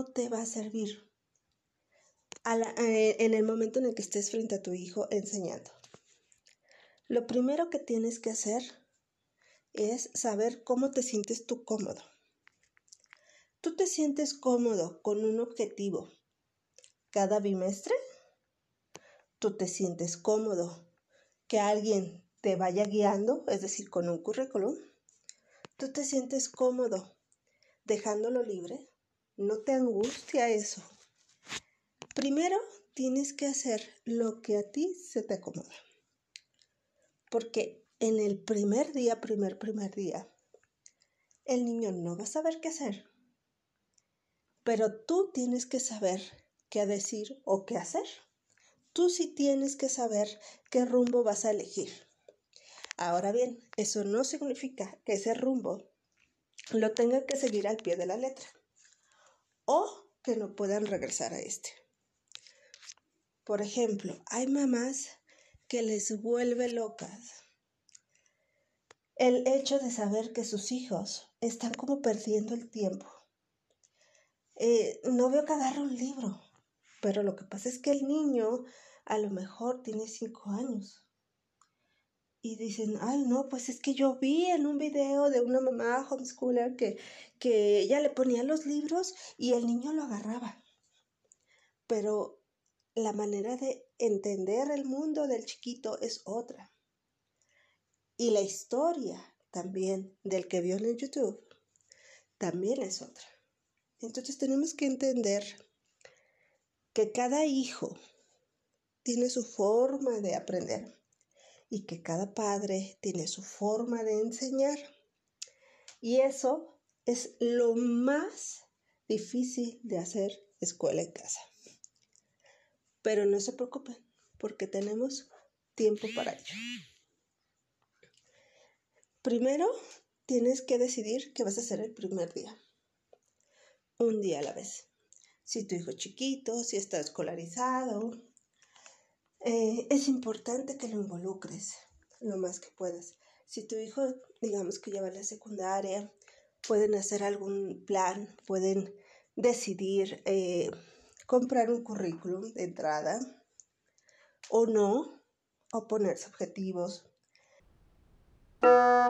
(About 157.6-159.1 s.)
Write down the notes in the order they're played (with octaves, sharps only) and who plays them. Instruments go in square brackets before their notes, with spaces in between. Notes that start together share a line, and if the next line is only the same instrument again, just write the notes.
[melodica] B3 [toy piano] B4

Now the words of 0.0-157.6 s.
te va a servir eh, en el momento en el que estés frente a tu hijo enseñando. Lo primero que tienes que hacer es saber cómo te sientes tú cómodo. ¿Tú te sientes cómodo con un objetivo cada bimestre? ¿Tú te sientes cómodo que alguien te vaya guiando, es decir, con un currículum? ¿Tú te sientes cómodo dejándolo libre? No te angustia eso. Primero tienes que hacer lo que a ti se te acomoda. Porque en el primer día, primer, primer día, el niño no va a saber qué hacer. Pero tú tienes que saber qué decir o qué hacer. Tú sí tienes que saber qué rumbo vas a elegir. Ahora bien, eso no significa que ese rumbo lo tenga que seguir al pie de la letra o que no puedan regresar a este. Por ejemplo, hay mamás que les vuelve locas el hecho de saber que sus hijos están como perdiendo el tiempo. Eh, no veo que agarre un libro, pero lo que pasa es que el niño a lo mejor tiene cinco años. Y dicen, ay, no, pues es que yo vi en un video de una mamá homeschooler que, que ella le ponía los libros y el niño lo agarraba. Pero la manera de entender el mundo del chiquito es otra. Y la historia también del que vio en YouTube también es otra. Entonces tenemos que entender que cada hijo tiene su forma de aprender y que cada padre tiene su forma de enseñar. Y eso es lo más difícil de hacer escuela en casa. Pero no se preocupen, porque tenemos tiempo para ello. Primero, tienes que decidir qué vas a hacer el primer día. Un día a la vez. Si tu hijo es chiquito, si está escolarizado, Eh, es importante que lo involucres lo más que puedas. Si tu hijo, digamos que lleva la secundaria, pueden hacer algún plan, pueden decidir eh, comprar un currículum de entrada o no, o ponerse objetivos.